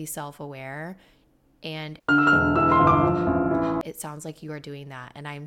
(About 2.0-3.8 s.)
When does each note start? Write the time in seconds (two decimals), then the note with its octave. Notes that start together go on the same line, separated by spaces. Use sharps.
2.08 D3 F6
2.18 E6
2.27 F6
2.32 E1
2.56 E3 E6
2.72 C6
2.79 G1
2.87 D6
3.03 F3
3.26 A1
3.50 E3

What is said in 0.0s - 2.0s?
self aware and